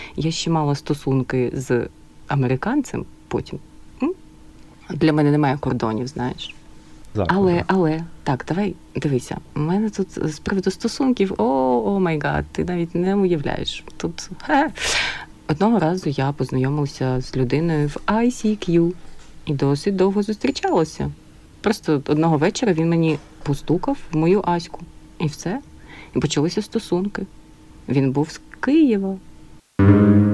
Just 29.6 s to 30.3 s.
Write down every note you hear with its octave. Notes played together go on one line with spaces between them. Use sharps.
G2
G#2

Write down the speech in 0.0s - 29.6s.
я ще мала стосунки з американцем потім. Для мене немає кордонів, знаєш. Заклад. Але, але, так, давай дивися. У мене тут з приводу стосунків, о, oh my God, ти навіть не уявляєш. Тут ха. одного разу я познайомилася з людиною в ICQ і досить довго зустрічалася. Просто одного вечора він мені постукав в мою аську. І все. І почалися стосунки. Він був з Києва.